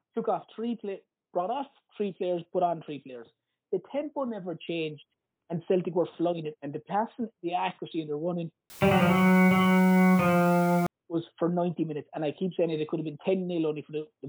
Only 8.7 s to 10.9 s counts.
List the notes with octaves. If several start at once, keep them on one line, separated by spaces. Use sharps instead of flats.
G3
F#3
F3
F#3
F#3
F3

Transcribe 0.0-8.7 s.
took off three play, brought off three players, put on three players. The tempo never changed, and Celtic were flying it. And the passing, the accuracy, and the running